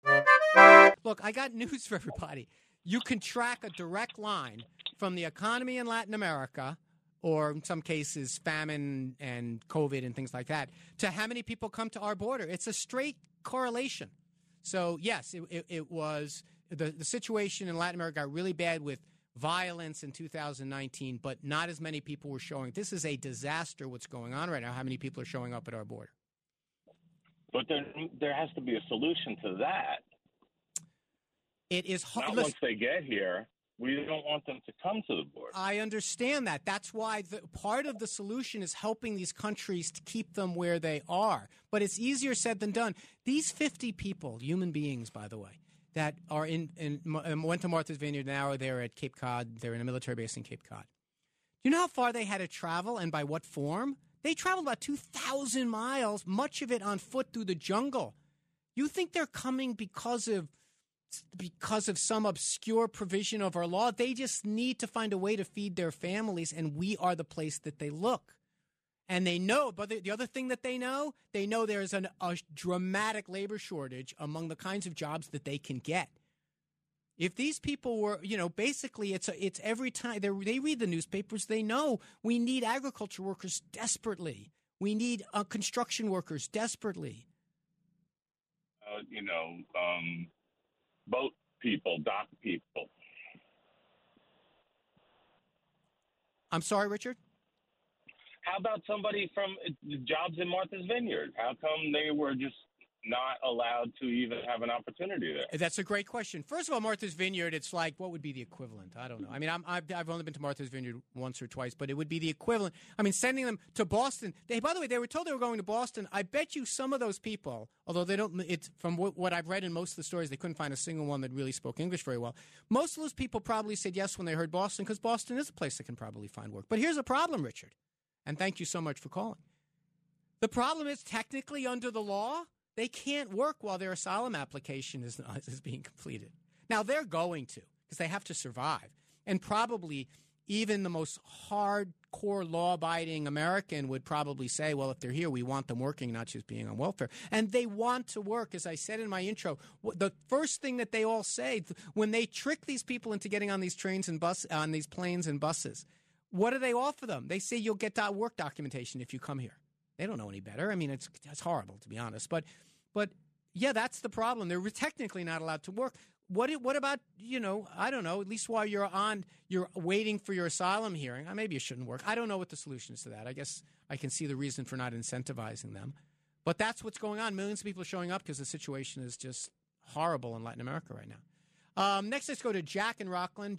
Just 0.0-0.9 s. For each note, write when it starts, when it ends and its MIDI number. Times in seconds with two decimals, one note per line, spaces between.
0.06 0.18 49
0.06 0.18 74
0.26 0.36 72
0.26 0.36 74
0.41 0.55 75
0.56 0.87 55
0.56 0.87 64
0.56 0.87 67
0.56 0.87 72
0.56 0.87 76
0.56 0.87 79